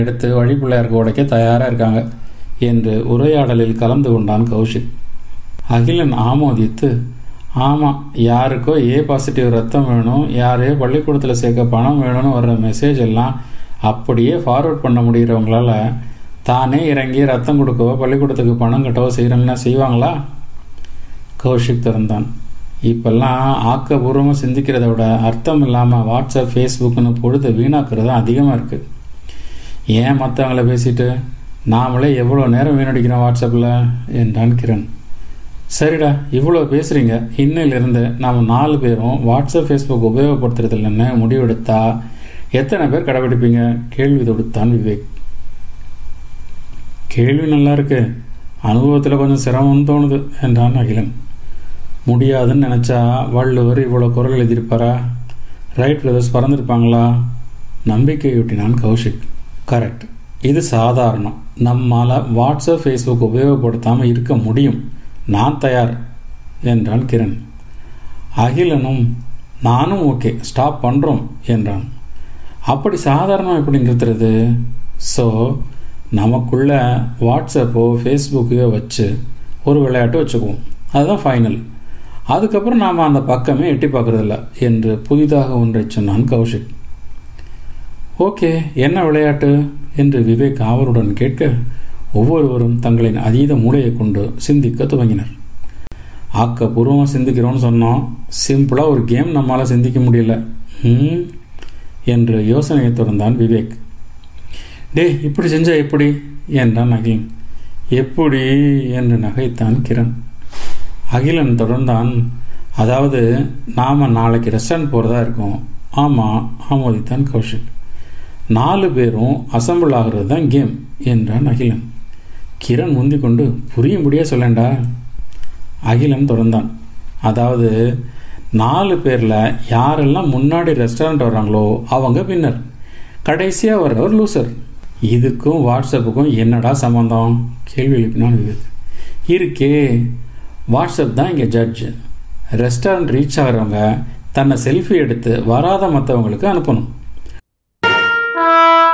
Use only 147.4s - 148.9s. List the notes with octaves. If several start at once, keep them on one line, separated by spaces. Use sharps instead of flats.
A#4
E4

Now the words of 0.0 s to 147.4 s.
எடுத்து வழிப்பிள்ளையாருக்கு உடைக்க தயாராக இருக்காங்க என்று உரையாடலில் கலந்து கொண்டான் கௌஷிக். அகிலன் ஆமோதித்து ஆமாம் யாருக்கோ ஏ பாசிட்டிவ் ரத்தம் வேணும் யாரையோ பள்ளிக்கூடத்தில் சேர்க்க பணம் வேணும்னு வர்ற மெசேஜ் எல்லாம் அப்படியே ஃபார்வர்ட் பண்ண முடிகிறவங்களால தானே இறங்கி ரத்தம் கொடுக்கவோ பள்ளிக்கூடத்துக்கு பணம் கட்டவோ செய்கிறேன்னா செய்வாங்களா? கௌஷிக் திறந்தான். இப்பெல்லாம் ஆக்கபூர்வமாக சிந்திக்கிறத விட அர்த்தம் இல்லாமல் வாட்ஸ்அப் ஃபேஸ்புக்குன்னு பொழுது வீணாக்குறது தான் அதிகமாக இருக்குது ஏன் மற்றவங்கள பேசிட்டு நாமளே எவ்வளோ நேரம் வீணடிக்கிறோம் வாட்ஸ்அப்பில் என்றான் கிரண். சரிடா இவ்வளோ பேசுகிறீங்க இன்னையிலிருந்து நாம் நாலு பேரும் வாட்ஸ்அப் ஃபேஸ்புக் உபயோகப்படுத்துறதில்லைன்னு முடிவெடுத்தா எத்தனை பேர் கடைபிடிப்பீங்க? கேள்வி தொடுத்தான் விவேக். கேள்வி நல்லா இருக்கு. அனுபவத்தில் கொஞ்சம் சிரமம்னு தோணுது என்றான் அகிலன். முடியாதுன்னு நினச்சா வள்ளுவர் இவ்வளோ குரல் எழுதியிருப்பாரா? ரைட் பிரதர்ஸ் பறந்துருப்பாங்களா? நம்பிக்கையூட்டினான் கௌஷிக். கரெக்ட் இது சாதாரணம். நம்மால் வாட்ஸ்அப் ஃபேஸ்புக் உபயோகப்படுத்தாமல் இருக்க முடியும். நான் தயார் என்றான் கிரண். அகிலனும் நானும் ஓகே ஸ்டாப் பண்ணுறோம் என்றான். அப்படி சாதாரணம் எப்படி நிறுத்துறது? ஸோ நமக்குள்ள வாட்ஸ்அப்போ ஃபேஸ்புக்கையோ வச்சு ஒரு விளையாட்டு வச்சுக்குவோம். அதுதான் ஃபைனல் அதுக்கப்புறம் நாம் அந்த பக்கமே எட்டி பார்க்குறதில்ல என்று புதிதாக ஒன்றை சொன்னான் கௌஷிக். ஓகே என்ன விளையாட்டு? என்று விவேக் ஆவலுடன் கேட்க ஒவ்வொருவரும் தங்களின் அதீத மூளையை கொண்டு சிந்திக்க துவங்கினர். ஆக்கப்பூர்வமாக சிந்திக்கிறோன்னு சொன்னோம் சிம்பிளாக ஒரு கேம் நம்மளால் சிந்திக்க முடியல. ம் என்று யோசனையை தொடர்ந்தான் விவேக். டே இப்படி செஞ்சா எப்படி? என்றான் அகிலன். எப்படி? என்று நகைத்தான் கிரண். அகிலன் தொடர்ந்தான். அதாவது நாம் நாளைக்கு ரெஸ்டாரண்ட் போகிறதா இருக்கோம். ஆமாம் ஆமோதித்தான் கௌஷிக். நாலு பேரும் அசம்பிள் ஆகிறது தான் கேம் என்றான் அகிலன். கிரண் முந்தி கொண்டு புரியும்படியாக சொல்லண்டா அகிலன் தொடர்ந்தான். அதாவது நாலு பேரில் யாரெல்லாம் முன்னாடி ரெஸ்டாரண்ட் வர்றாங்களோ அவங்க வின்னர். கடைசியாக வர்றவர் லூசர். இதுக்கும் வாட்ஸ்அப்புக்கும் என்னடா சம்மந்தம் கேள்வி எழுப்பினான் இருக்கே வாட்ஸ்அப் தான் இங்கே ஜட்ஜு. ரெஸ்டாரண்ட் ரீச் ஆகிறவங்க தன்னை செல்ஃபி எடுத்து வராத மற்றவங்களுக்கு அனுப்பணும்.